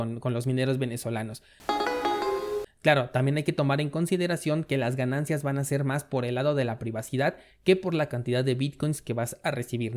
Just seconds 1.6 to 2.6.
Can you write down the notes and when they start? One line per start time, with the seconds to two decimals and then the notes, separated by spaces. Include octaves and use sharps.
1.69 D4 G#4
1.80 G#4
1.87 D4 B4
2.04 F4 G#4
2.18 G#4
2.22 G4 C5
2.40 G#4